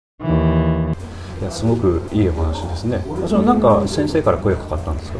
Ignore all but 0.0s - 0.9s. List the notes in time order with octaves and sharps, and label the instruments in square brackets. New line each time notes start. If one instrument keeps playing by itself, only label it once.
[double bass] D#2 E3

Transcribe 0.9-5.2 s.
いやすごくいいお話ですね。そのなんか先生から声かかったんですか？